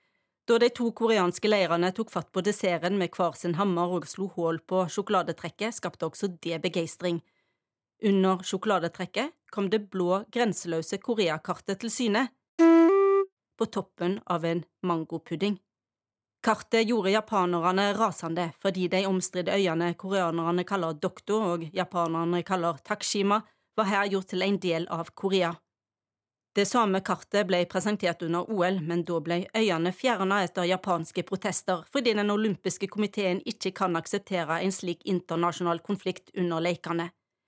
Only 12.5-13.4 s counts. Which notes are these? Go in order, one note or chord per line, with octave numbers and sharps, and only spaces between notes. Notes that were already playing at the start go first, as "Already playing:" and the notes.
E4
G4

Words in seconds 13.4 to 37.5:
på toppen av en mangopudding. Kartet gjorde japanerne rasende fordi de omstridte øyene koreanerne kaller Dokto og japanerne kaller Takshima, var her gjort til en del av Korea. Det samme kartet ble presentert under OL, men da ble øyene fjerna etter japanske protester fordi Den olympiske komiteen ikke kan akseptere en slik internasjonal konflikt under lekene.